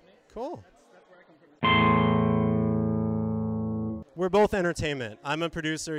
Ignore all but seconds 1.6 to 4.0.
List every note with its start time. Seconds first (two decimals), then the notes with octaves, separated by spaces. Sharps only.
1.63 E2 A2 C6